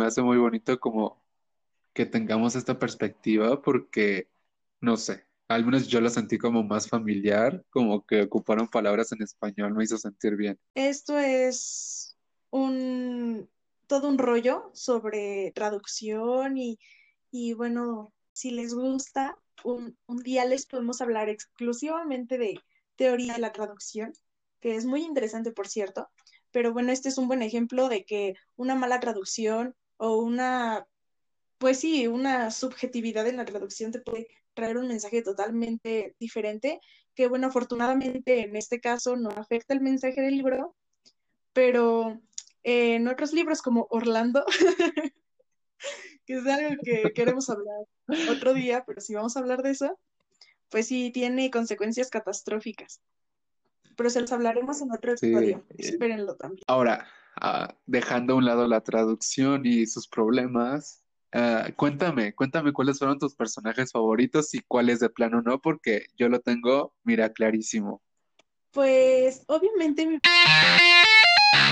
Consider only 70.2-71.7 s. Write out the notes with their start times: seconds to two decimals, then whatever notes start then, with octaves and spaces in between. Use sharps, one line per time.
70.25 F4
70.46 D#3
70.62 F2
70.78 F4
71.04 A4
71.24 F5
71.38 G#5
71.53 C#2